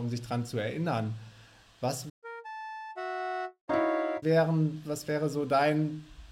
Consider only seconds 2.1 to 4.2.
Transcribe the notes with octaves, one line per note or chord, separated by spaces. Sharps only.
A#4
A5
F#4 E5 F#5
D#4 E4 F#4 C#5 F5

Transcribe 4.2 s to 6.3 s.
wären, was wäre so dein